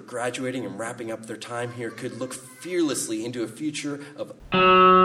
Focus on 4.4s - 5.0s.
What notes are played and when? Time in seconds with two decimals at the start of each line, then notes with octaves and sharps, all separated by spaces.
4.54 F#3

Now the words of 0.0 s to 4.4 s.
graduating and wrapping up their time here could look fearlessly into a future of